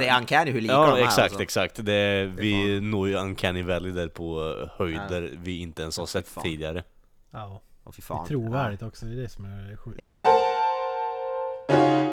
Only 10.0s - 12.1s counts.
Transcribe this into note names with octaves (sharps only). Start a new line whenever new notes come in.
A#4 C5 F#5 A5
C#3 C#4 D#4 F4 F#4 C#5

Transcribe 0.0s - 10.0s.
Det är uncanny hur lika Ja de är exakt, alltså. exakt. Det, vi når ju Uncanny Valley där på eh, höjder vi inte ens har sett fan. tidigare. Ja. Åh, fy fan. Trovärdigt också, det är det som är sjukt.